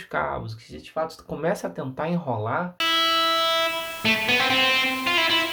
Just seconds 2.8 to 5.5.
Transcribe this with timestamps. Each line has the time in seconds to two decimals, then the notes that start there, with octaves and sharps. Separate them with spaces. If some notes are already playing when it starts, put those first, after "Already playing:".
Already playing: E4
4.05 A3
4.28 B3
4.39 C4
4.50 C4
5.07 F4
5.17 E4
5.29 E4